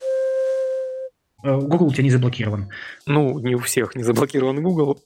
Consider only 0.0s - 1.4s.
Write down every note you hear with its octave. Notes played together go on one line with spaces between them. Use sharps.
C5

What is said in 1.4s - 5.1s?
Э, Google у тебя не заблокирован. Ну, не у всех не заблокирован Google.